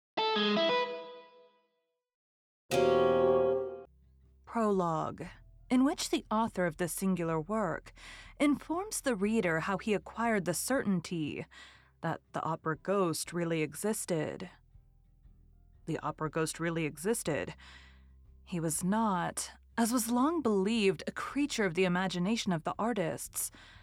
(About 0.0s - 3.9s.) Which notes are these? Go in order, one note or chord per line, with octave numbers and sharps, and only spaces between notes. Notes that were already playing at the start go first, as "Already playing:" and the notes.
A4
G#3
E4
B4
E2 B2 A#3 C#4 F#4 G4 C5